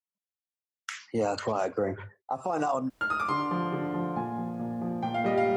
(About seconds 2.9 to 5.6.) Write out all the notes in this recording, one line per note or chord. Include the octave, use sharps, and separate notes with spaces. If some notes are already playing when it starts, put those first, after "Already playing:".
F6
D#6
D6
D3 C6
F3
D3
F3
A#2 G#5
F3
A#2
F3
A#2 G5
F5
G3 D#5
F5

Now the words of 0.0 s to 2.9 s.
Yeah, I quite agree. I find that on.